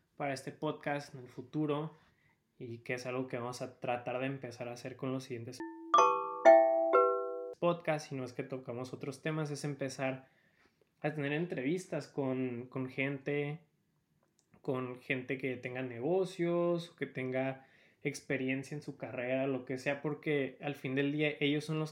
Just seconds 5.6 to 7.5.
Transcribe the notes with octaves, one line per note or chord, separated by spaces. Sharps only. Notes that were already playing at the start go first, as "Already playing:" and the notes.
Already playing: E4
D6
G4 B4 A5 C#6
E4 E5 G5
G4 B4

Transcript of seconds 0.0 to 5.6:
para este podcast en el futuro y que es algo que vamos a tratar de empezar a hacer con los siguientes